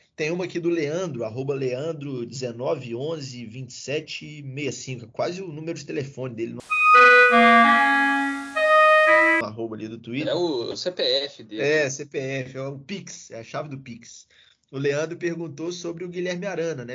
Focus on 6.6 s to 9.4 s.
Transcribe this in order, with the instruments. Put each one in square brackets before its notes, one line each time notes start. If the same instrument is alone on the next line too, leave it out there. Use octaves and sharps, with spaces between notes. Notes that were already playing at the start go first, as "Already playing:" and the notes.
[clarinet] D#6
B4
A#3
C#4
D#5
E4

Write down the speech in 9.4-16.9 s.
arroba ali do Twitter. É o CPF dele. É, CPF, é o Pix, é a chave do Pix. O Leandro perguntou sobre o Guilherme Arana, né?